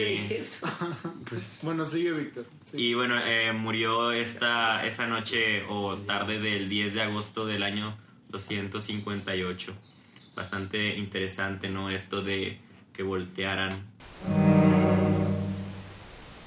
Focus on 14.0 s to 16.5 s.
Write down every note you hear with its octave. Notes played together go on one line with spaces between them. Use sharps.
G2 D#3 F#3